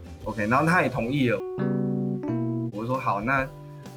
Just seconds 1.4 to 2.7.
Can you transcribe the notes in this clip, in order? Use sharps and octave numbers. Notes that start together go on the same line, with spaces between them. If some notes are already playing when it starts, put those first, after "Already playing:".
Already playing: F#4
C#3 G3 B3
D4
B2 A#3 E4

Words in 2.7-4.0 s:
我说好，那